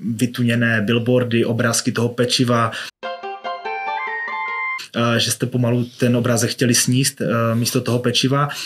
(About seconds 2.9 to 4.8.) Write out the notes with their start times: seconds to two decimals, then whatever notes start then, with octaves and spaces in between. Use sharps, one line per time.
3.03 C5 F5 C6
3.23 G4
3.44 C5 F5 C6
3.65 A4 G5
3.87 D5 A5
3.98 C6
4.07 A4 A#5
4.28 D5 A5 C6
4.48 A#4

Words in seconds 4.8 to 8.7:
eh, že jste pomalu ten obrázek chtěli sníst eh, místo toho pečiva